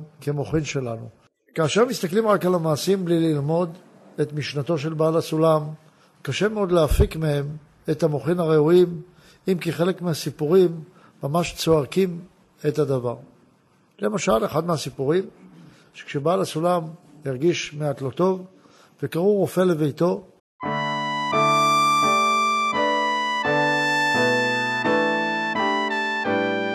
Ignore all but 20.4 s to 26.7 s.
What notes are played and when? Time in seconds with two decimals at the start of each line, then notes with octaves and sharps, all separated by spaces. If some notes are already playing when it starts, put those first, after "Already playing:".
20.63 D3 A3 D4 B5
21.32 D3 A3 E4 A4 E5 D6
22.03 A3 G4 D5
22.73 A3 D4 B4 D5 B5
23.44 D3 B3 D4 A4 D5 A5
24.14 B2 A3 E4 B4
24.84 E3 A3 D4 B4 A5
25.55 A3 D4 G4 B5
25.90 A5
26.25 A2 G3 D4 B4 D5 G5